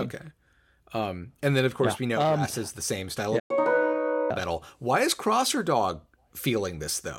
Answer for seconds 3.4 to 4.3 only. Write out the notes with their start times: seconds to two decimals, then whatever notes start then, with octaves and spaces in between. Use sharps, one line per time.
3.50 C#5
3.58 D#4
3.66 B4